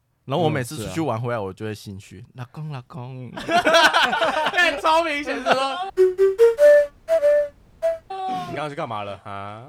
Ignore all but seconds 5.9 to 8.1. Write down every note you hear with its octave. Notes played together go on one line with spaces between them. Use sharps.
F#4
G4
A#4
D5
E5
D5
E5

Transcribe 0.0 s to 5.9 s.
然后我每次出去玩回来，我就会心虚，老公老公，超明显，说